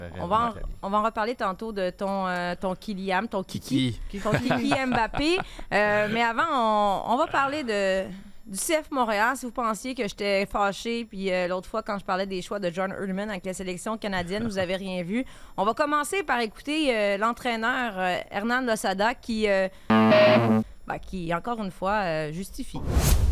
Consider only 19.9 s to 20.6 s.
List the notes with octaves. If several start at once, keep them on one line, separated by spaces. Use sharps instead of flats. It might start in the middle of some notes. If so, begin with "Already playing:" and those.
Already playing: A2
A#2 D#5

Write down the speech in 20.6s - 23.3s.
ben, qui, encore une fois, justifie.